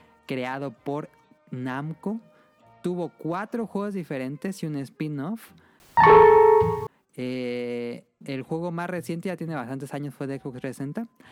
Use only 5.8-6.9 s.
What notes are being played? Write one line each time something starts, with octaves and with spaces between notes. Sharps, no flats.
G#4 A4 A5 A#5 C#6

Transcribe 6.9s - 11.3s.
Eh, el juego más reciente ya tiene bastantes años, fue de Xbox 360.